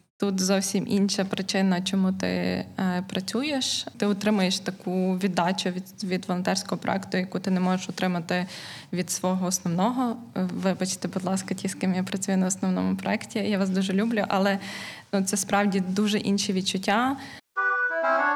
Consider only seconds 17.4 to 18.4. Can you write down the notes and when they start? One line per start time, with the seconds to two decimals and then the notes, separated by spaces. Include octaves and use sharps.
17.57 G4 B4
17.70 B4
17.90 E4
18.03 C4 C#4 E4 C5
18.18 D4 C#5 F#5